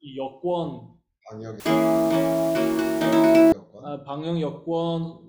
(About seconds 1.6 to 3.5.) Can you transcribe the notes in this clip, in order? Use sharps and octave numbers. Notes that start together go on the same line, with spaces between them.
E3 A#3 C#4 G#4
E3 A#3 C#4
E3 A#3 C#4 F#4
F#4
E3 A#3 C#4 D#4
E4
F#4
E4